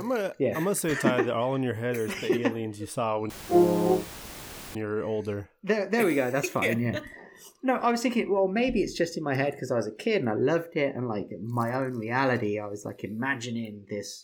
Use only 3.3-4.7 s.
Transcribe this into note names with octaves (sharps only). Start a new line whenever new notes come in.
G#2 F3 F4
F#4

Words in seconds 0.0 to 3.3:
I'm gonna, Yeah. I'm gonna say, Ty, that all in your head are the aliens you saw when